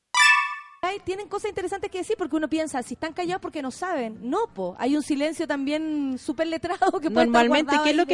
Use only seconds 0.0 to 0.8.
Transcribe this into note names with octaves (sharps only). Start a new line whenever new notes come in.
B5 C#6 D6 A6 E7